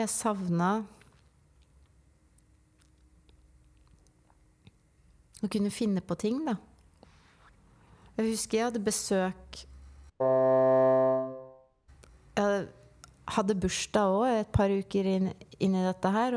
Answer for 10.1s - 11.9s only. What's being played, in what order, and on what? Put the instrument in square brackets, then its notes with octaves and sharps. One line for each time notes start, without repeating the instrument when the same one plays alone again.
[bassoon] C3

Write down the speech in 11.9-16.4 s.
Jeg hadde bursdag òg et par uker inn, inn, i dette her.